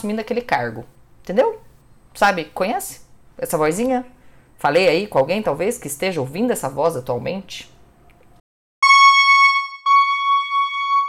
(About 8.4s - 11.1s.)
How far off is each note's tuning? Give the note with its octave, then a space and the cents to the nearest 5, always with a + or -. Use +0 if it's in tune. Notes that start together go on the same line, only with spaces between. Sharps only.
C#6 -5
C#6 +10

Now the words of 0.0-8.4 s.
assumindo aquele cargo. Entendeu? Sabe? Conhece? Essa vozinha? Falei aí com alguém, talvez, que esteja ouvindo essa voz atualmente?